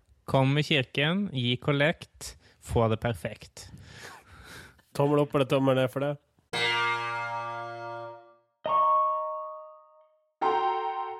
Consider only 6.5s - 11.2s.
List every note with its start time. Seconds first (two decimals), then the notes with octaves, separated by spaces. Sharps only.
6.53 A#2 A#3
8.66 D#5 A#5 C#6
10.41 F#4 A4 G5 A#5 C6